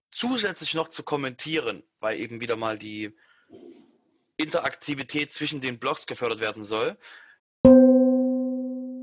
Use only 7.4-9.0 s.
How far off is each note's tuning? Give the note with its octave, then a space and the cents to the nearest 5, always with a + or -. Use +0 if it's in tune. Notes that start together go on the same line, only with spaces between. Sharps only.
B3 +45 C5 +0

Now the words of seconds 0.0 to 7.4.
zusätzlich noch zu kommentieren, weil eben wieder mal die Interaktivität zwischen den Blogs gefördert werden soll.